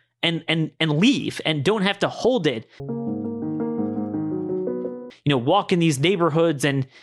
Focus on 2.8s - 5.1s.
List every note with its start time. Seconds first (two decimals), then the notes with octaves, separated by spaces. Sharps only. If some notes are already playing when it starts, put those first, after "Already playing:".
Already playing: C#3
2.89 A#3
3.07 G#2
3.24 A#3
3.42 D#3
3.60 A#3
3.78 G#2
3.96 G#2
4.14 D#3
4.31 F#3
4.49 F#3
4.67 B3
4.85 B3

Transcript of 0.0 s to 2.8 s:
and and and leave and don't have to hold it.